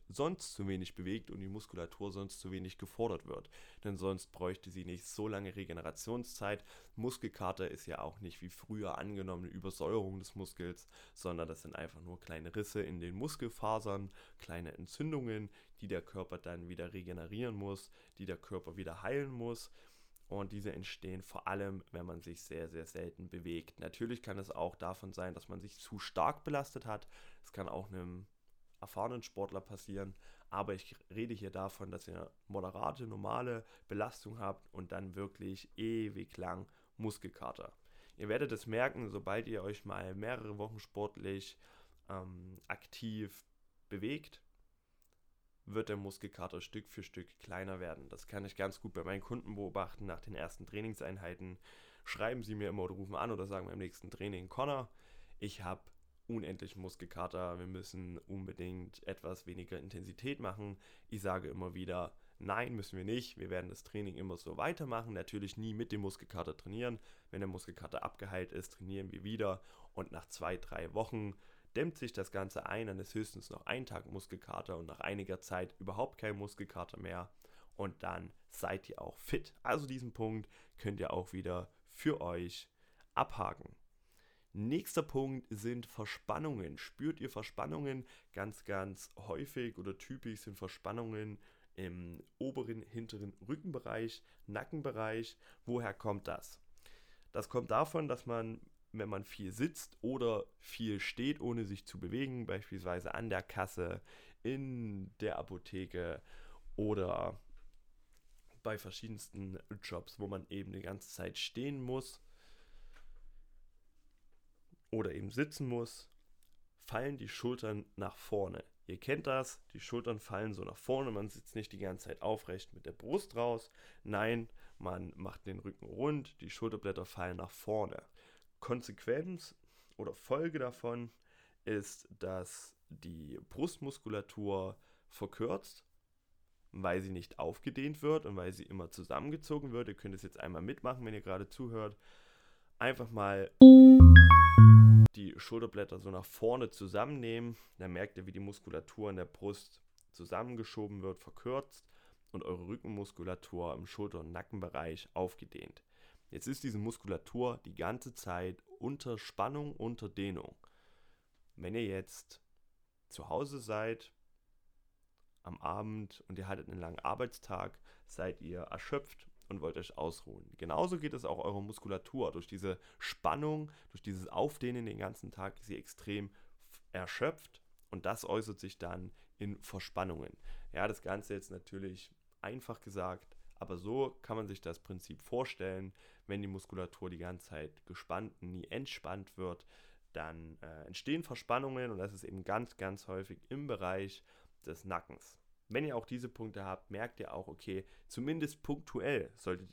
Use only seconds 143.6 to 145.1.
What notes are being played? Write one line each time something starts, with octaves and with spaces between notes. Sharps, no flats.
C4
E2
G#6
C#6
A2